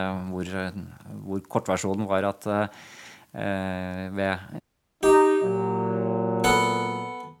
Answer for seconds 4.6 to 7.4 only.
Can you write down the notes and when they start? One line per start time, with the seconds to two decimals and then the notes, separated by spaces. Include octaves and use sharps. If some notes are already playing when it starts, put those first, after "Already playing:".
5.03 D#4 G4
5.42 A#2 F#3
6.44 B3 A4 F#5